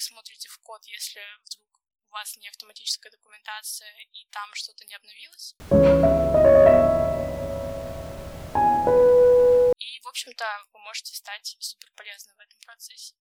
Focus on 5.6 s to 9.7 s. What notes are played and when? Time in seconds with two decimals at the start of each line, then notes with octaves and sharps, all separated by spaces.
5.71 C#2 C#3 E3 G#3 C#5
6.03 E5
6.34 D#5
6.45 C#5
6.55 D#5
6.66 E5
8.55 G#5
8.87 B4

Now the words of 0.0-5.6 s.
смотрите в код, если вдруг у вас не автоматическая документация и там что-то не обновилось.